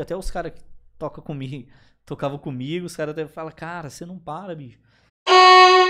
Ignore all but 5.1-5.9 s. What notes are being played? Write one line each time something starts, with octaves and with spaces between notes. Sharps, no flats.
F#4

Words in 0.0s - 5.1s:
Até os caras que tocam comigo, tocavam comigo, os caras até falam, cara, você não para, bicho.